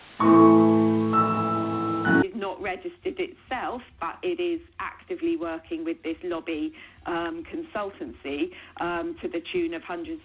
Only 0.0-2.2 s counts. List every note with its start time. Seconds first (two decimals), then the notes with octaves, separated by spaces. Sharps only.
0.19 A2 E3 A3 C#6
1.13 E6
2.04 A2 F#3 A3 C#4 F#6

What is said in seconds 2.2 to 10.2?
is not registered itself, but it is actively working with this lobby um, consultancy um, to the tune of hundreds